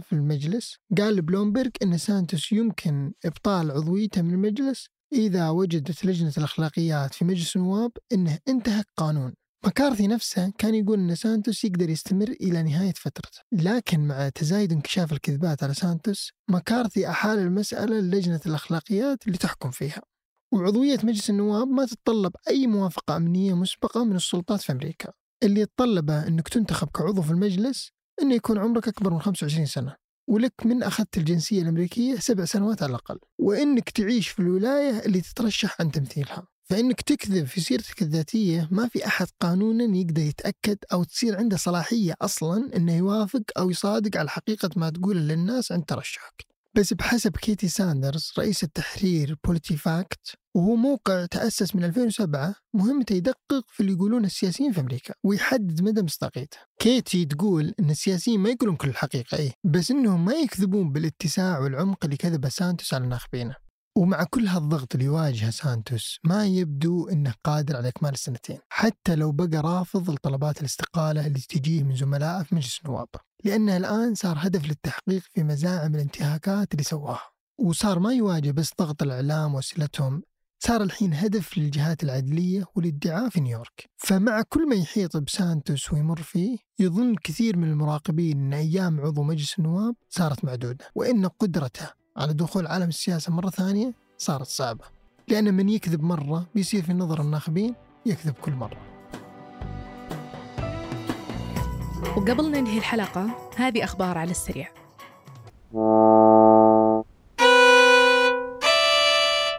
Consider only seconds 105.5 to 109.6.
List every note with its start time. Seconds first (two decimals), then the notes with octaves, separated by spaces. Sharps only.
105.74 A2
107.38 C4 B4
108.61 D5 E5